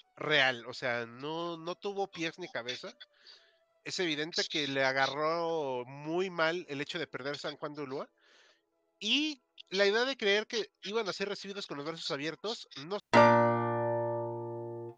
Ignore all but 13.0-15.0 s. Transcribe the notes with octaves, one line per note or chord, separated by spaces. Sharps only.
A#2 D4 D5